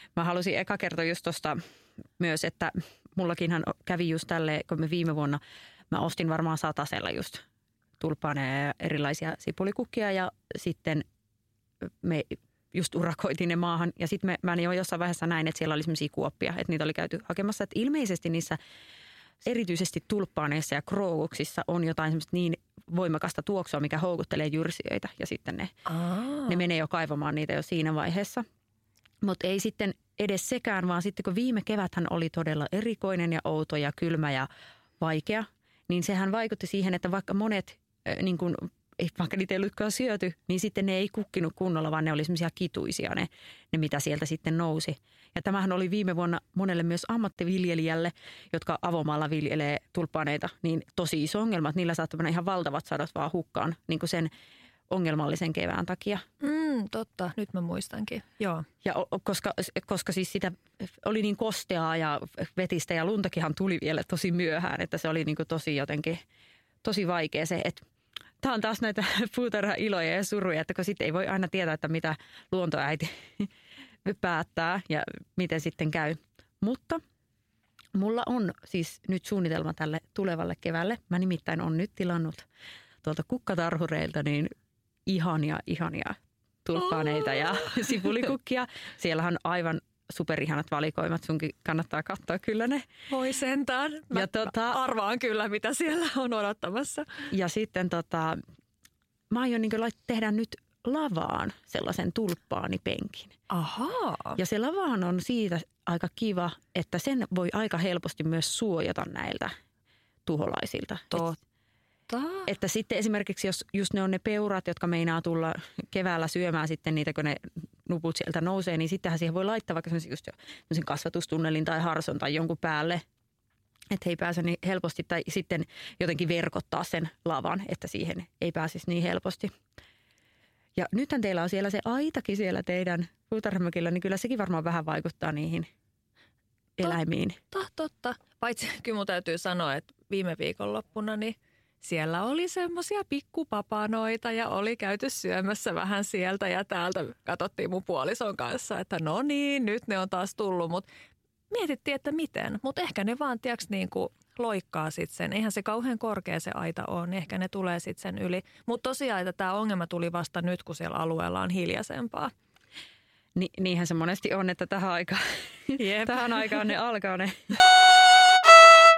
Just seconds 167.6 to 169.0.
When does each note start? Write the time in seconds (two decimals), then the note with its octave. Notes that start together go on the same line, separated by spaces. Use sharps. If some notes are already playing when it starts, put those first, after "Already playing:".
Already playing: F#5
168.45 E5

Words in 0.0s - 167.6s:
Mä halusin eka kertoa just tuosta myös, että mullakinhan kävi just tälleen, kun me viime vuonna, mä ostin varmaan satasella just tulpaaneja ja erilaisia sipulikukkia ja sitten me just urakoitiin ne maahan. Ja sitten me, mä jo jossain vaiheessa näin, että siellä oli sellaisia kuoppia, että niitä oli käyty hakemassa. Että ilmeisesti niissä erityisesti tulppaaneissa ja krookuksissa on jotain semmoista niin voimakasta tuoksua, mikä houkuttelee jyrsijöitä ja sitten ne, ne menee jo kaivamaan niitä jo siinä vaiheessa. Mutta ei sitten edes sekään, vaan sitten kun viime keväthän oli todella erikoinen ja outo ja kylmä ja vaikea, niin sehän vaikutti siihen, että vaikka monet niin kuin, vaikka niitä ei ollutkaan syöty, niin sitten ne ei kukkinut kunnolla, vaan ne oli semmoisia kituisia ne, ne, mitä sieltä sitten nousi. Ja tämähän oli viime vuonna monelle myös ammattiviljelijälle, jotka avomaalla viljelee tulppaaneita, niin tosi iso ongelma, että niillä saattaa mennä ihan valtavat sadot vaan hukkaan niin kuin sen ongelmallisen kevään takia. Mm, totta, nyt mä muistankin, joo. Ja koska, koska siis sitä oli niin kosteaa ja vetistä ja luntakinhan tuli vielä tosi myöhään, että se oli niin kuin tosi jotenkin, tosi vaikea se, että tämä on taas näitä puutarha-iloja ja suruja, että kun sitten ei voi aina tietää, että mitä luontoäiti päättää ja miten sitten käy. Mutta mulla on siis nyt suunnitelma tälle tulevalle keväälle. Mä nimittäin on nyt tilannut tuolta kukkatarhureilta niin ihania, ihania tulppaaneita ja sipulikukkia. Siellähän on aivan superihanat valikoimat. Sunkin kannattaa katsoa kyllä ne. Voi sentään. Mä, ja tota, arvaan kyllä, mitä siellä on odottamassa. Ja sitten tota, mä aion niin tehdä nyt lavaan sellaisen tulppaanipenkin. Ahaa. Ja se lavahan on siitä aika kiva, että sen voi aika helposti myös suojata näiltä tuholaisilta. Totta. Totta. Että sitten esimerkiksi, jos just ne on ne peurat, jotka meinaa tulla keväällä syömään sitten niitä, kun ne nuput sieltä nousee, niin sittenhän siihen voi laittaa vaikka just jo kasvatustunnelin tai harson tai jonkun päälle, että he ei pääse niin helposti tai sitten jotenkin verkottaa sen lavan, että siihen ei pääsisi niin helposti. Ja nythän teillä on siellä se aitakin siellä teidän puutarhamökillä, niin kyllä sekin varmaan vähän vaikuttaa niihin eläimiin. Totta, totta. Paitsi kyllä mun täytyy sanoa, että viime viikonloppuna niin– siellä oli semmoisia pikkupapanoita ja oli käyty syömässä vähän sieltä ja täältä. Katsottiin mun puolison kanssa, että no niin, nyt ne on taas tullut, mutta mietittiin, että miten. Mutta ehkä ne vaan, tiiäks, niin kuin loikkaa sitten sen. Eihän se kauhean korkea se aita ole, niin ehkä ne tulee sitten sen yli. Mutta tosiaan, että tämä ongelma tuli vasta nyt, kun siellä alueella on hiljaisempaa. Ni, niinhän se monesti on, että tähän aikaan Jep. tähän aikaan ne alkaa ne